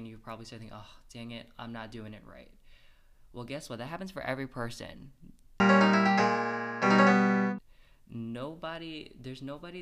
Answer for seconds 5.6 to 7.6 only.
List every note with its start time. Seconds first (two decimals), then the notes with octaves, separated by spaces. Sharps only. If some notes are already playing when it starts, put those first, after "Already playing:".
Already playing: A#2 G3 A#4
5.69 C#4
5.81 D#4
5.94 E4
6.06 G4
6.18 A#2 G#3 G#4
6.82 B2 G3
6.90 D#4
6.99 C#4
7.07 B3